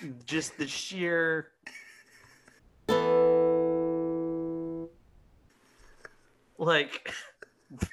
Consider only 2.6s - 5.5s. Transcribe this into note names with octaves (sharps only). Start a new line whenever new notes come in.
E3 B3 A4